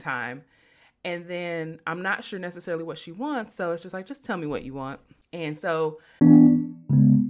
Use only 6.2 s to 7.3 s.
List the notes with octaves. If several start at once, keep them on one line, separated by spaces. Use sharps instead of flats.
E3 B3 D4
C#3 G#3 B3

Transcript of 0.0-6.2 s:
time. And then I'm not sure necessarily what she wants, so it's just like just tell me what you want. And so